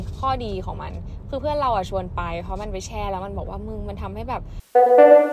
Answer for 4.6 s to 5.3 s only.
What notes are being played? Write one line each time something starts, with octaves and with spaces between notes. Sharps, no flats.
B3
B3
D4
D4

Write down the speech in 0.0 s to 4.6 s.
ข้อดีของมันคือเพื่อนเราอะชวนไป เพราะมันไปแช่แล้วมันบอกว่ามึงมันทำให้แบบ